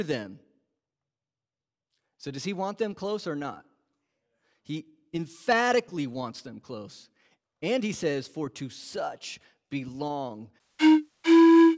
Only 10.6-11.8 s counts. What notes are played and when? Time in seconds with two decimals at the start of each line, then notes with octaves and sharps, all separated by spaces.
10.81 D#4
11.26 E4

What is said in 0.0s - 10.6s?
them. So, does he want them close or not? He emphatically wants them close. And he says, For to such belong